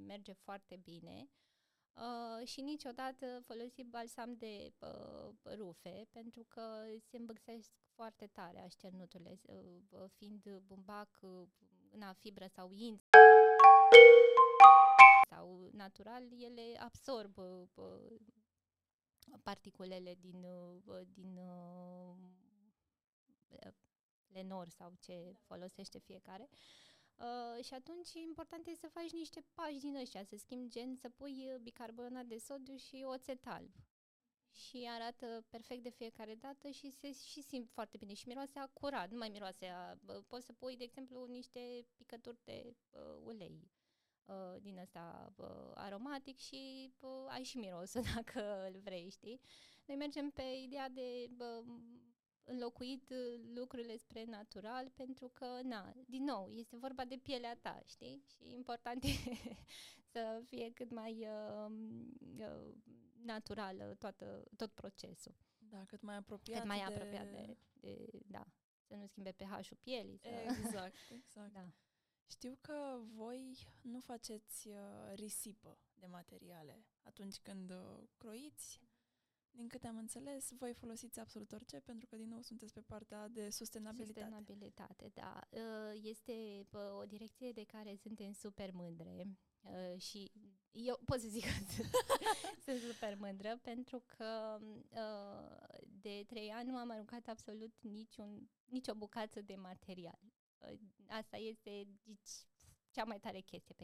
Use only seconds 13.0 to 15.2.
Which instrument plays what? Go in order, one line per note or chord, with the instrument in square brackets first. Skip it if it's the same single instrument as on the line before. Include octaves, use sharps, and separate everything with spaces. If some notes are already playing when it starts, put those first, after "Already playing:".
[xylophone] A4 F#5 G#5 G6 G#6
G5 C#6
A#4 B4 C#7 G7
C6
G5 C#6 D#6
G5 C6 C#7 D7 E7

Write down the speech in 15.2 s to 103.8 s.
sau natural, ele absorb uh, particulele din, uh, din uh, lenor sau ce folosește fiecare. Uh, și atunci important este să faci niște pași din ăștia, să schimbi gen, să pui bicarbonat de sodiu și oțet alb și arată perfect de fiecare dată și se și simt foarte bine și miroase a curat, nu mai miroase a... Poți să pui, de exemplu, niște picături de uh, ulei uh, din ăsta uh, aromatic și uh, ai și mirosul dacă îl vrei, știi? Noi mergem pe ideea de uh, înlocuit uh, lucrurile spre natural pentru că, na, din nou, este vorba de pielea ta, știi? Și important e să fie cât mai uh, uh, natural toată, tot procesul. Da, cât mai apropiat Cât mai de... apropiat de, de, da, să nu schimbe pH-ul pielii. Să... Exact, exact. da. Știu că voi nu faceți uh, risipă de materiale atunci când uh, croiți. Din câte am înțeles, voi folosiți absolut orice, pentru că, din nou, sunteți pe partea de sustenabilitate. Sustenabilitate, da. Uh, este o direcție de care suntem super mândre. Uh, și eu pot să zic că sunt, sunt super mândră pentru că uh, de trei ani nu am aruncat absolut niciun, nicio bucată de material. Uh, asta este deci, cea mai tare chestie pe